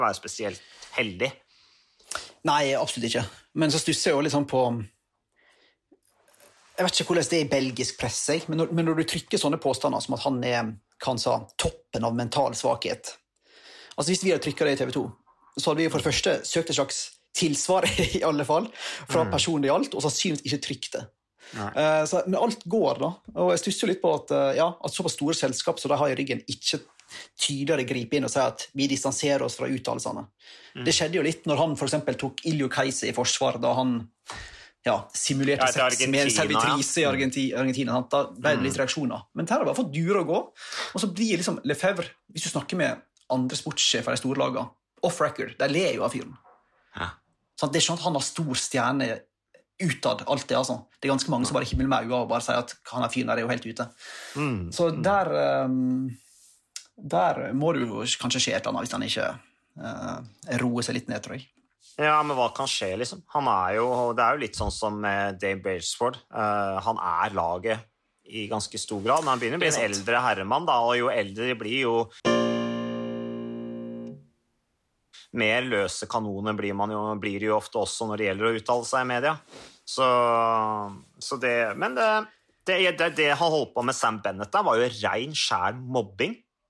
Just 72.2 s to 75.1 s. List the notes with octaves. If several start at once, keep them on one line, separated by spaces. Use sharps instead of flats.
A#1 F4 D5